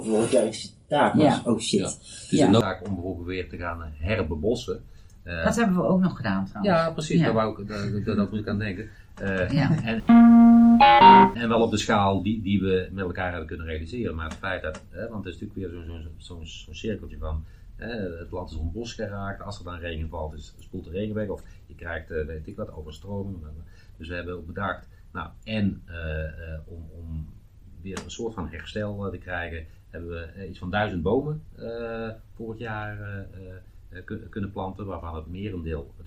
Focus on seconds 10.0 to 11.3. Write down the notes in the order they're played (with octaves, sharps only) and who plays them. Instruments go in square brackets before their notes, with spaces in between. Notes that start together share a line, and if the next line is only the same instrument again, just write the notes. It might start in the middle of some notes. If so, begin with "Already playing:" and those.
[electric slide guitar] A#3
D5 G#5
B2 G3 A#5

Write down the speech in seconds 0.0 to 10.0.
vorig jaar is het daar bos. Ja. Oh shit. Ja. dus Ja. de noodzaak om bijvoorbeeld weer te gaan herbebossen. Eh, Dat hebben we ook nog gedaan trouwens. ja, precies, Ja. Daar, wou ik, daar, daar, daar moet ik aan denken. Eh, Ja. en,